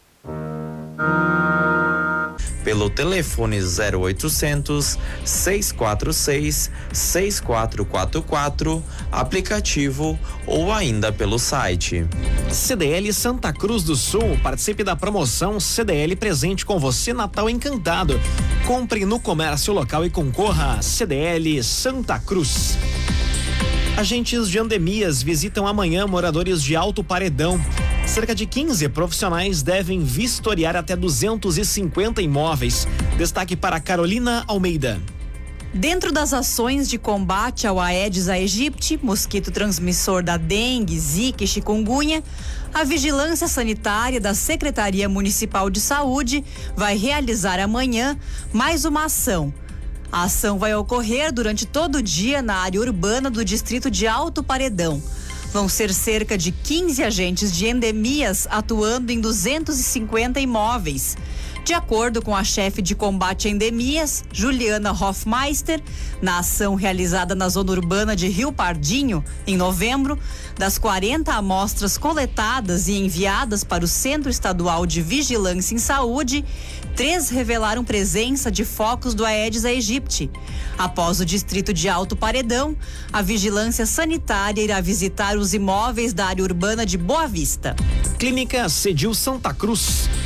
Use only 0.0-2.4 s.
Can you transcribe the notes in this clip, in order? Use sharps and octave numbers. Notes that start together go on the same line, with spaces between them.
D#2
E2 D#3 F3 D#4 A#4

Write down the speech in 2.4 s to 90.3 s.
pelo telefone 0800 646 6444, aplicativo ou ainda pelo site. CDL Santa Cruz do Sul, participe da promoção CDL presente com você Natal Encantado. Compre no comércio local e concorra CDL Santa Cruz. Agentes de endemias visitam amanhã moradores de Alto Paredão. Cerca de 15 profissionais devem vistoriar até 250 imóveis. Destaque para Carolina Almeida. Dentro das ações de combate ao Aedes aegypti, mosquito transmissor da dengue, zika e chikungunya, a Vigilância Sanitária da Secretaria Municipal de Saúde vai realizar amanhã mais uma ação. A ação vai ocorrer durante todo o dia na área urbana do distrito de Alto Paredão. Vão ser cerca de 15 agentes de endemias atuando em 250 imóveis. De acordo com a chefe de combate a endemias, Juliana Hofmeister, na ação realizada na zona urbana de Rio Pardinho, em novembro, das 40 amostras coletadas e enviadas para o Centro Estadual de Vigilância em Saúde, três revelaram presença de focos do Aedes aegypti. Após o distrito de Alto Paredão, a Vigilância Sanitária irá visitar os imóveis da área urbana de Boa Vista. Clínica Cedil Santa Cruz.